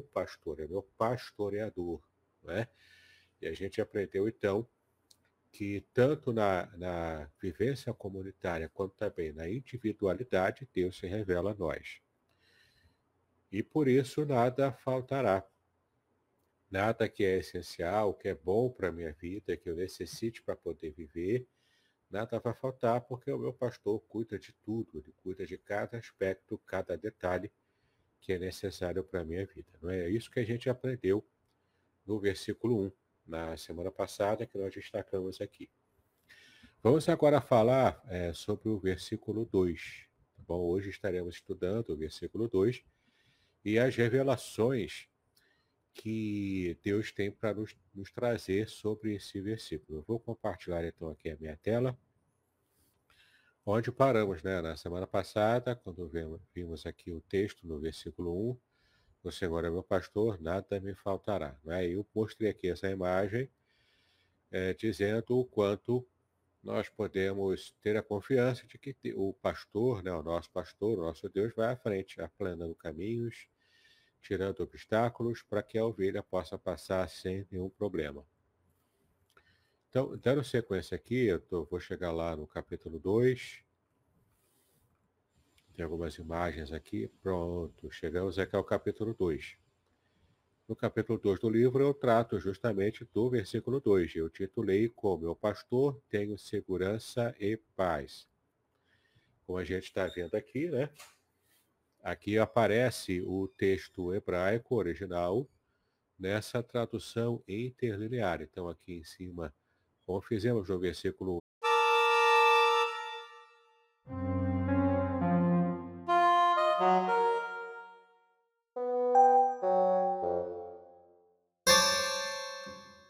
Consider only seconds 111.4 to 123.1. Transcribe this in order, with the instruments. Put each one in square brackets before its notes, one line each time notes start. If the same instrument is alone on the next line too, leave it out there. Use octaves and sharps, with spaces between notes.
[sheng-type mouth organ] A#4 A5 D6 E6
[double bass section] F#2 C4
[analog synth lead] C#4
F3
[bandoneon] F4
D#5
F#3
A#4
[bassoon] B3
[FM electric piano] G5
[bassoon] F#3
F2
[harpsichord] C5 C#5 A5 D6